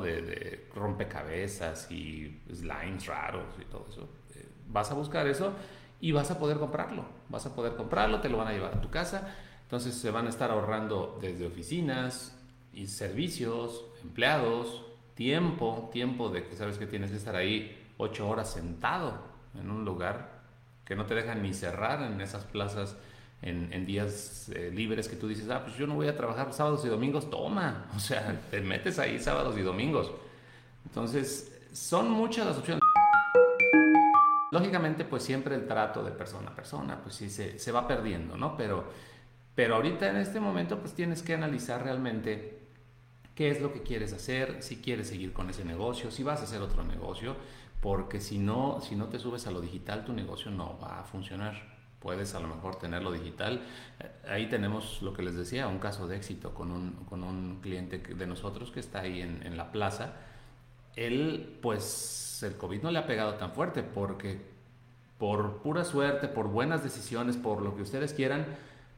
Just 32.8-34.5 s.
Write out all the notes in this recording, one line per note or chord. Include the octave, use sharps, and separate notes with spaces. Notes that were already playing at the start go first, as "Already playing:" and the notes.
D#6
G#5
F6
B4
D7
D#4
G#5
D6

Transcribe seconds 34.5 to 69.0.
Lógicamente, pues siempre el trato de persona a persona, pues sí se, se, va perdiendo, ¿no? Pero, pero ahorita en este momento, pues tienes que analizar realmente qué es lo que quieres hacer, si quieres seguir con ese negocio, si vas a hacer otro negocio, porque si no, si no te subes a lo digital, tu negocio no va a funcionar. Puedes a lo mejor tenerlo digital. Eh, ahí tenemos lo que les decía, un caso de éxito con un, con un cliente de nosotros que está ahí en, en la plaza. Él, pues el COVID no le ha pegado tan fuerte porque por pura suerte, por buenas decisiones, por lo que ustedes quieran,